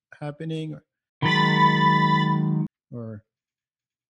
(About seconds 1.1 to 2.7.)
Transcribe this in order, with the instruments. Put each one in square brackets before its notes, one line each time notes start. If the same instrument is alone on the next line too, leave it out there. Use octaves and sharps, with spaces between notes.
[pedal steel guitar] D#3 F#3 G#3 [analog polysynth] B5 A6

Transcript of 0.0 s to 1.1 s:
happening, or,